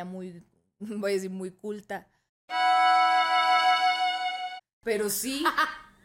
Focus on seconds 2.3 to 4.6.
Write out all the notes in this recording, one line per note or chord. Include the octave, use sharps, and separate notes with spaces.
E4 F#5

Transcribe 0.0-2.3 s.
muy, voy a decir, muy culta,